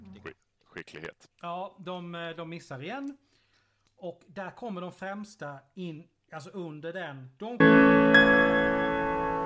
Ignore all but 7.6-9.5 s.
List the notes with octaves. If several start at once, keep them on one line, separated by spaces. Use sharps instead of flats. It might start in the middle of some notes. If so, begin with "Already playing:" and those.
Already playing: E3 A3 C#4 G#6
G#6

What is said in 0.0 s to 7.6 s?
duktig. Skick- Skicklighet. Ja, de, eh, de missar igen. Och där kommer de främsta in, alltså under den. De